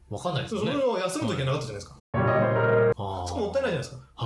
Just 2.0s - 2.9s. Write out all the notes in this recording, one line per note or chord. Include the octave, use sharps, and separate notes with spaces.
A#2 G3 C#5
D#5
C5
A#4
A#4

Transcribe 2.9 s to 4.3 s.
ああ。そこもったいないじゃないですか。